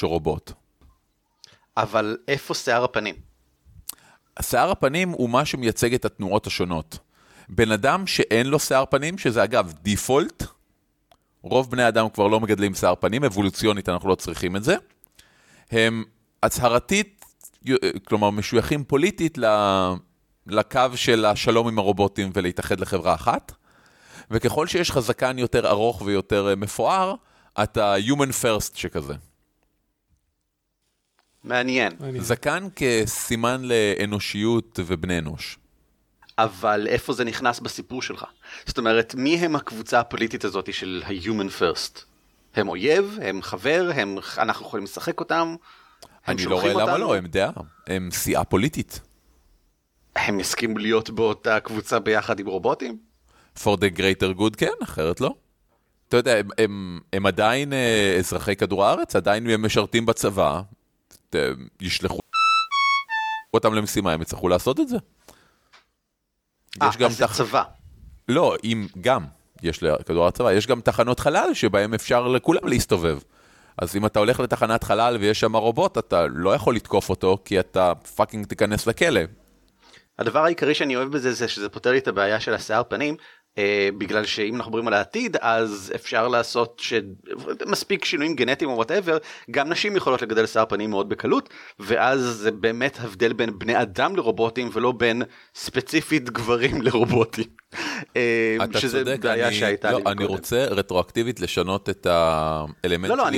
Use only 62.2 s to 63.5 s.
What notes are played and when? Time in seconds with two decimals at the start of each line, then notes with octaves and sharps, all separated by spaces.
62.34 E6
62.72 C#6
63.10 A5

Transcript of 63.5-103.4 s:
אותם למשימה, הם יצטרכו לעשות את זה. אה, אז זה תח... צבא. לא, אם גם, יש לכדור הצבא, יש גם תחנות חלל שבהם אפשר לכולם להסתובב. אז אם אתה הולך לתחנת חלל ויש שם רובוט, אתה לא יכול לתקוף אותו, כי אתה fucking תיכנס לכלא. הדבר העיקרי שאני אוהב בזה זה שזה פותר לי את הבעיה של השיער פנים, בגלל שאם אנחנו מדברים על העתיד אז אפשר לעשות שמספיק שינויים גנטיים או whatever גם נשים יכולות לגדל שיער פנים מאוד בקלות ואז זה באמת הבדל בין בני אדם לרובוטים ולא בין ספציפית גברים לרובוטים. אה, אתה צודק, אני, לא, אני רוצה רטרואקטיבית לשנות את האלמנט. לא לא אני